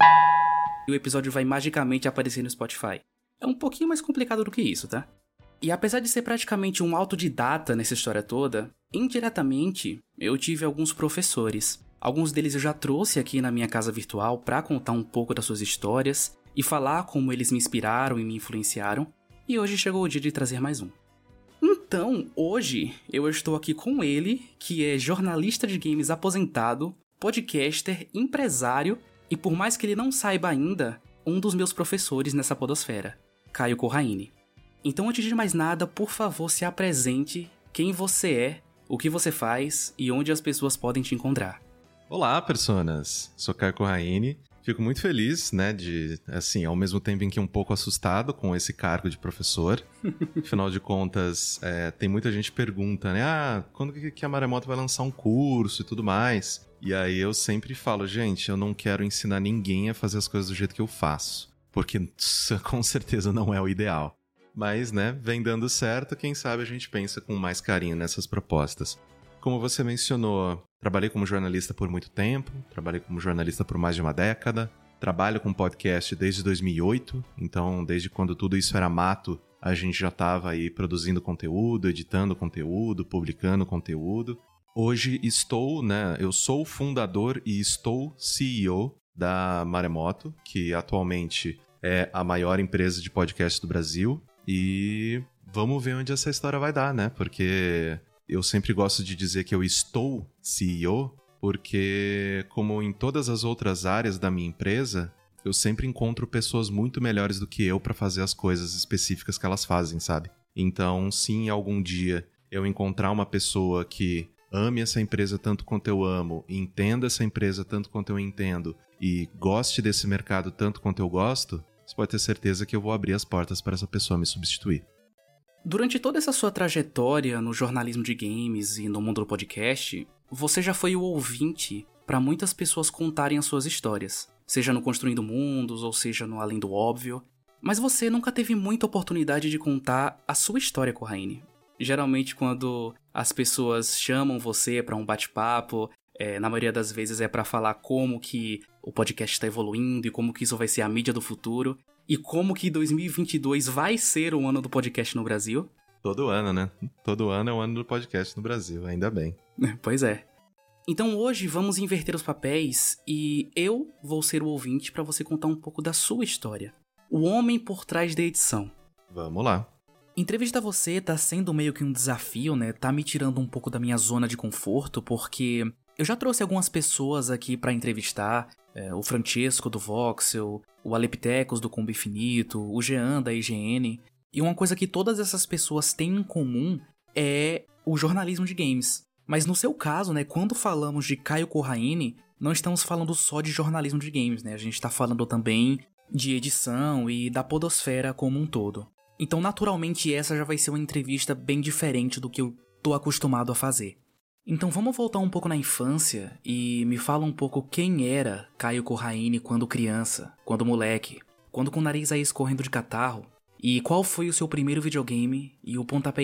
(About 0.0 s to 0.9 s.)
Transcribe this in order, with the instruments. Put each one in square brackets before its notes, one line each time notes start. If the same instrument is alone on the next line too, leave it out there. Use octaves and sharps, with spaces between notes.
[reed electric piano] G#5 B5